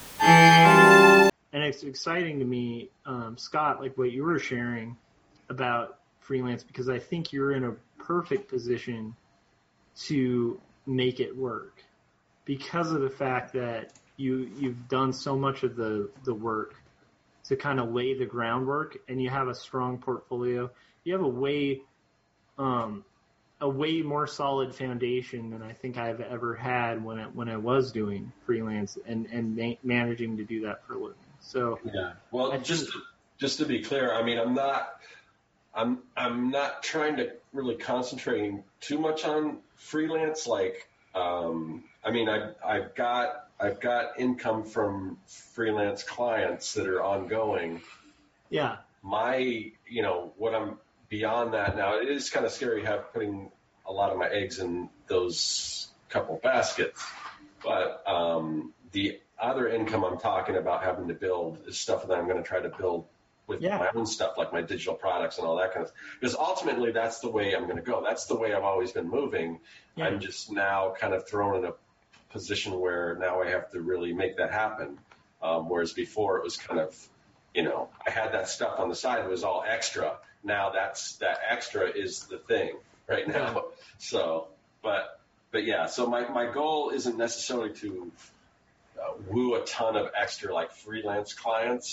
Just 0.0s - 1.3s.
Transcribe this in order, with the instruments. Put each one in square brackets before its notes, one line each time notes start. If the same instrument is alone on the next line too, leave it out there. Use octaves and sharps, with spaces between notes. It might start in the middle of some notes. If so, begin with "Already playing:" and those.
[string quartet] E3 G#4 G6 [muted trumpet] A5
[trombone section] F#2 G3 [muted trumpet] F4 [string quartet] A5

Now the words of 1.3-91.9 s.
and it's exciting to me, um, Scott, like what you were sharing about freelance, because I think you're in a perfect position to make it work because of the fact that you you've done so much of the the work to kind of lay the groundwork and you have a strong portfolio you have a way um a way more solid foundation than I think I've ever had when I, when I was doing freelance and and ma- managing to do that for a living so Yeah. Well, I just think- just to be clear, I mean, I'm not, I'm I'm not trying to really concentrating too much on freelance. Like, um, I mean, I I've got I've got income from freelance clients that are ongoing. yeah My, you know, what I'm beyond that now. It is kind of scary have putting a lot of my eggs in those couple baskets, but um, the other income I'm talking about having to build is stuff that I'm going to try to build with Yeah. my own stuff, like my digital products and all that kind of. Because ultimately, that's the way I'm going to go. That's the way I've always been moving. Yeah. I'm just now kind of thrown in a position where now I have to really make that happen. Um, whereas before it was kind of, you know, I had that stuff on the side. It was all extra. Now that's that extra is the thing right now. So, but but yeah. So my my goal isn't necessarily to uh, woo a ton of extra like freelance clients.